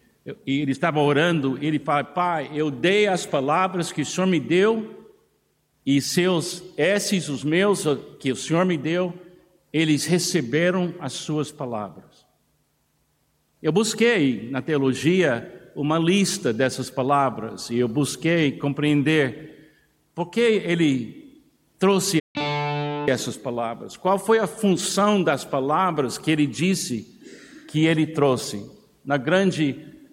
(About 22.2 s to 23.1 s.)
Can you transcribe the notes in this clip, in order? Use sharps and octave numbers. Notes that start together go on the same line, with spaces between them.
D4 A4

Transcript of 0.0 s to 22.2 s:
e ele estava orando, ele fala: Pai, eu dei as palavras que o Senhor me deu, e seus, esses, os meus, que o Senhor me deu, eles receberam as suas palavras. Eu busquei na teologia uma lista dessas palavras e eu busquei compreender por que ele trouxe